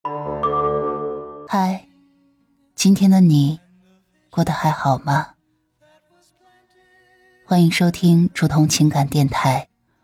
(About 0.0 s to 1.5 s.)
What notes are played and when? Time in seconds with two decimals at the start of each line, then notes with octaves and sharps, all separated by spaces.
0.05 D3 B5
0.25 D2
0.43 D3 D6
0.62 D2
0.81 D2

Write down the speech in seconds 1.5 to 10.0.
嗨，今天的你过得还好吗？欢迎收听竹筒情感电台，